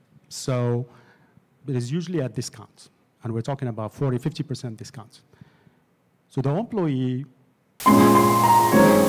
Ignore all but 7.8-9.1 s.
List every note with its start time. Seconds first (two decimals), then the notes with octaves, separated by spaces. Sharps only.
7.86 A#2 G#3 C#4 C6
8.15 C6
8.44 A#5
8.72 F#2 D#3 G#3 C4 C#5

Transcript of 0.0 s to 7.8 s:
So it is usually a discount, and we're talking about 40, 50% discount. So the employee